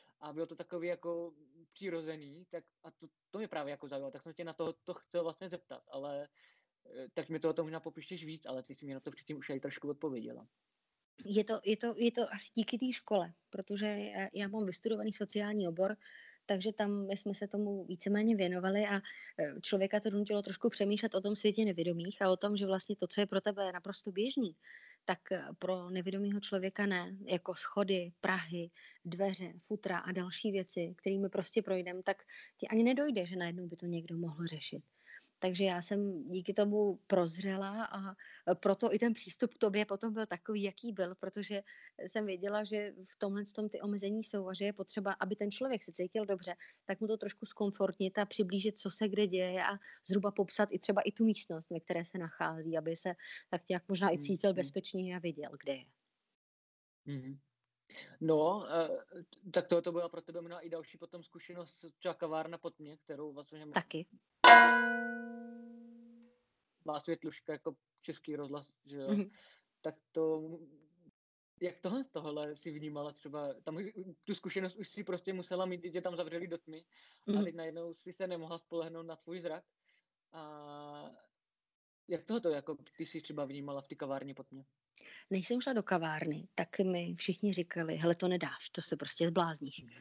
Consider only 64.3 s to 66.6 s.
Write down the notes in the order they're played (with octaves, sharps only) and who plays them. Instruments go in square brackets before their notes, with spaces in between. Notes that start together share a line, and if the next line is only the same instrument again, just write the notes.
[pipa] A#3 B4